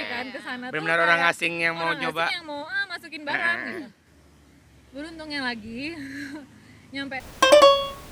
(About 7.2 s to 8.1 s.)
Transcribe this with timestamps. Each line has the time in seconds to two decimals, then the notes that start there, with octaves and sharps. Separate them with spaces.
7.42 C5
7.52 D5
7.62 C#5